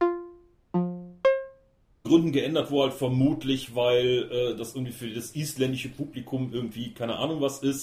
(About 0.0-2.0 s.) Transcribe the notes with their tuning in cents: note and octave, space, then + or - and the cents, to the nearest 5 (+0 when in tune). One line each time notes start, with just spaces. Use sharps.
F4 -5
F3 +25
C5 +40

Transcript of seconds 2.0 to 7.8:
Gründen geändert, wo halt vermutlich, weil äh, das irgendwie für das isländische Publikum irgendwie keine Ahnung was ist.